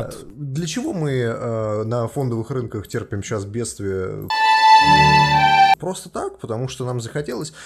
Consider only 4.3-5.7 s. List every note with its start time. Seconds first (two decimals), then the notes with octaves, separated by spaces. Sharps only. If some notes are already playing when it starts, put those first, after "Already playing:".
Already playing: A5 B5
4.81 D2 D3 F#3
5.38 G5 A5